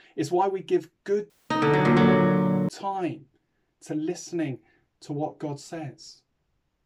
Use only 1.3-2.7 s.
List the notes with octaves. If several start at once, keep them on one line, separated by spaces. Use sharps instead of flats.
D#4
D3
F#3
A#2
F#3